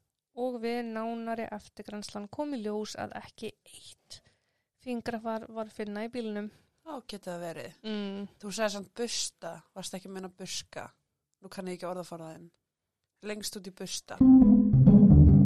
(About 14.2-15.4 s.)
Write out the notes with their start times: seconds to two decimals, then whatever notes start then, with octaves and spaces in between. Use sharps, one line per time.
14.21 C4
14.41 G#3 B3
14.73 C3
14.86 E3 G3 G#3 B3
15.10 D#2 D3
15.26 G2 C#3 G3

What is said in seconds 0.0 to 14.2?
og við nánari eftirgrænslan kom í ljós að ekki eitt fingrafar var finna í bílnum. þá geta verið. Mm. Þú segir samt busta, varst ekki minna buska. Nú kann ég ekki orðaforðaðinn. Lengst út í busta.